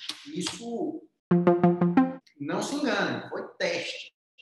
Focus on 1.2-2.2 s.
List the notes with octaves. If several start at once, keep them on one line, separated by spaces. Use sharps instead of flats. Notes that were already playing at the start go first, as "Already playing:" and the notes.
F3
F3
F3
F3
C4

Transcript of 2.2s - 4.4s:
não se engane, foi teste.